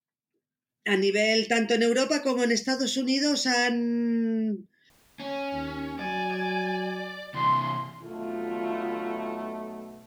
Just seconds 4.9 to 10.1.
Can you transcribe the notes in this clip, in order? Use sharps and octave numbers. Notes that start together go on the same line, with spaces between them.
C#4
D#2
F#3 D5 G#5
D5
C3 E3 C6
B1 B2 A3 F4